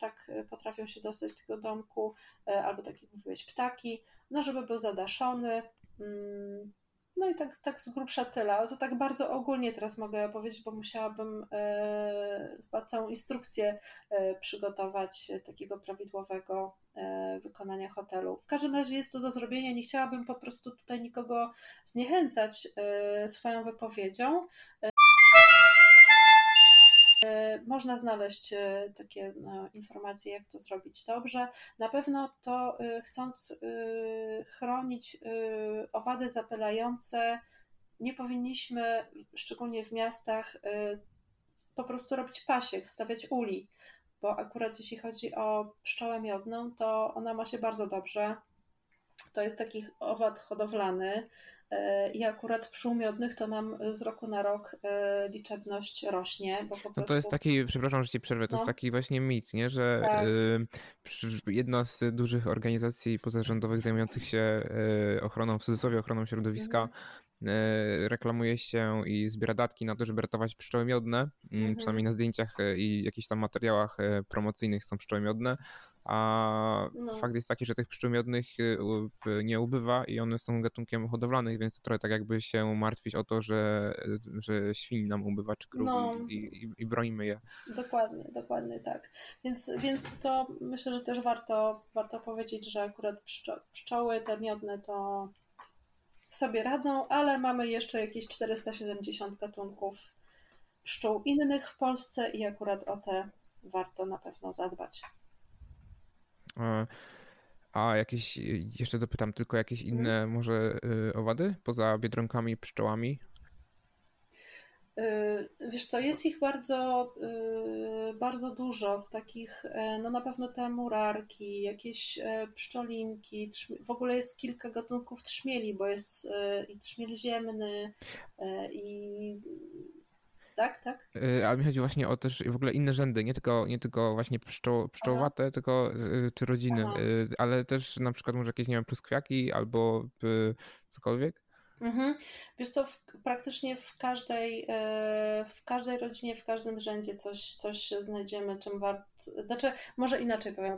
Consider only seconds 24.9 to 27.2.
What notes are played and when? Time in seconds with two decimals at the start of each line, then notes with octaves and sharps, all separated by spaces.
24.97 D6
25.18 C7
25.34 E5
25.49 F6
25.74 C7
26.09 A5
26.56 F7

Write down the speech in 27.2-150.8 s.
Można znaleźć takie no, informacje, jak to zrobić dobrze. Na pewno to chcąc chronić owady zapylające, nie powinniśmy, szczególnie w miastach, y, po prostu robić pasiek, stawiać uli, bo akurat jeśli chodzi o pszczołę miodną, to ona ma się bardzo dobrze. To jest taki owad hodowlany y, i akurat pszczół miodnych to nam z roku na rok y, liczebność rośnie. Bo po prostu... No to jest taki, przepraszam, że ci przerwę, to no. jest taki właśnie mit, nie? że tak. jedna z dużych organizacji pozarządowych zajmujących się ochroną, w cudzysłowie ochroną środowiska, mhm reklamuje się i zbiera datki na to, żeby ratować pszczoły miodne. Mm, mhm. Przynajmniej na zdjęciach e, i jakichś tam materiałach e, promocyjnych są pszczoły miodne. A no. fakt jest taki, że tych pszczół miodnych nie ubywa i one są gatunkiem hodowlanych, więc trochę tak jakby się martwić o to, że, że świń nam ubywa czy krów no. i, i, i bronimy je. Dokładnie, dokładnie tak. Więc, więc to myślę, że też warto, warto powiedzieć, że akurat pszczoły te miodne to sobie radzą, ale mamy jeszcze jakieś 470 gatunków pszczół innych w Polsce i akurat o te warto na pewno zadbać. A, a jakieś, jeszcze dopytam, tylko jakieś inne hmm. może y, owady poza biedronkami, pszczołami? Y, wiesz co, jest ich bardzo, y, bardzo dużo z takich, e, no na pewno te murarki, jakieś e, pszczolinki, w ogóle jest kilka gatunków trzmieli, bo jest e, i trzmiel ziemny i tak, tak. Ale mi chodzi właśnie o też w ogóle inne rzędy, nie tylko, nie tylko właśnie pszczo, pszczołowate, tylko czy rodziny, Aha. ale też na przykład może jakieś, nie wiem, pluskwiaki albo cokolwiek. Mhm. Wiesz co, w, praktycznie w każdej, e, w każdej rodzinie, w każdym rzędzie coś, coś znajdziemy, czym warto, znaczy może inaczej powiem,